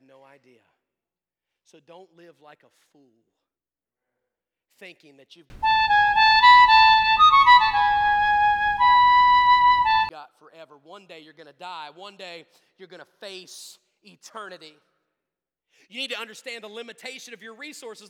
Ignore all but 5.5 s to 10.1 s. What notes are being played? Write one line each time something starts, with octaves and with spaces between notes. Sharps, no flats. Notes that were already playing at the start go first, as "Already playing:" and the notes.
A5
G#5
A5
B5
A5
D#6
C#6
B5
A5
G#5
B5
A5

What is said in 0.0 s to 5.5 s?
no idea. So don't live like a fool thinking that you've